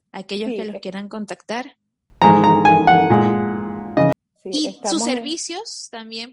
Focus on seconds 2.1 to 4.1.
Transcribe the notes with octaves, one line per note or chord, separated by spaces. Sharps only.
G#2 D#3 G#3 A#5
A#5
G#5
F#5
A#2 G#3
C#3 D#5